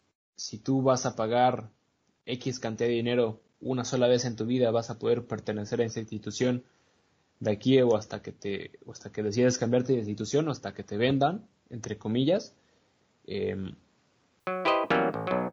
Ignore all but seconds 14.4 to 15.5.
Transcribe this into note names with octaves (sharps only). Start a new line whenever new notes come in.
F#3
E4 G4 B4 C5 D#5
E3 F#3 G3 A#3 B3 C#4
A1
B1 F#3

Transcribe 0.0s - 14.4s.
si tú vas a pagar X cantidad de dinero una sola vez en tu vida, vas a poder pertenecer a esa institución de aquí o hasta que te, o hasta que decidas cambiarte de institución o hasta que te vendan, entre comillas. Em,